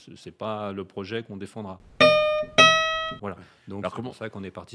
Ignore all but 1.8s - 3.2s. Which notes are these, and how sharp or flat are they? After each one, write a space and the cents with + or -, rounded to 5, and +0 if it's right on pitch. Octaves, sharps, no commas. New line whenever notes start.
D#5 -35
E5 -45